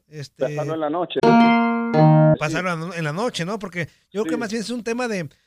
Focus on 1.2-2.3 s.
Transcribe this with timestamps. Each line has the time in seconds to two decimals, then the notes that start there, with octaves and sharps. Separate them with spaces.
1.23 A#3
1.40 C6
1.94 D#3